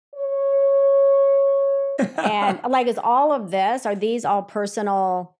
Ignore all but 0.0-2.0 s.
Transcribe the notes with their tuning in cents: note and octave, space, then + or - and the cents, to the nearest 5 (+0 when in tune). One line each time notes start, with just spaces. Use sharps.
C#5 -10